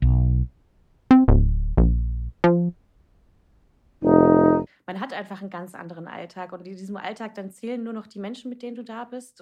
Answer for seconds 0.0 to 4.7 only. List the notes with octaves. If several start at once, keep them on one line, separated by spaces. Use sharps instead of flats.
B1
C4
D1
A#1
F3
F1 D#4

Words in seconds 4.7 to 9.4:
man hat einfach einen ganz anderen Alltag. Und in diesem Alltag dann zählen nur noch die Menschen, mit denen du da bist